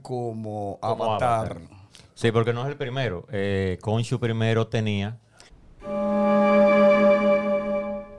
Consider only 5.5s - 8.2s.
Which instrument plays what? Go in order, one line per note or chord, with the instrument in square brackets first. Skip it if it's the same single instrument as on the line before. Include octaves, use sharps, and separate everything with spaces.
[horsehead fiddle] G#3 D5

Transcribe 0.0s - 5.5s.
como, Como avatar. avatar. Sí, porque no es el primero. Eh, Khonshu primero tenía